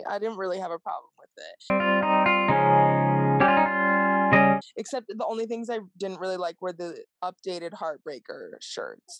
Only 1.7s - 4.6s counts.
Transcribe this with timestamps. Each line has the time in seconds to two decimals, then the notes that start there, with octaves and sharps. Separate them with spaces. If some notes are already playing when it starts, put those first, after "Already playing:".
Already playing: G3 C4
1.80 F4
2.03 D#4
2.26 F4
2.48 C#3 F3 G#3 C#4 D#4
3.40 G3 C#4 G4
3.48 F4
3.57 D#4
3.66 F4
4.32 C#3 G3 C#4 D#5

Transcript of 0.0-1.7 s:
I didn't really have a problem with it.